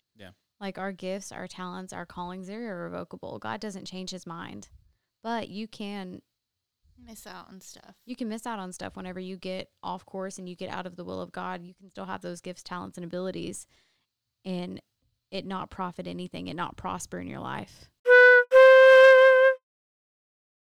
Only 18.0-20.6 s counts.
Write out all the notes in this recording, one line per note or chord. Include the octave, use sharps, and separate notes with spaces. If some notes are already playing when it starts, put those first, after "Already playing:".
B4
C5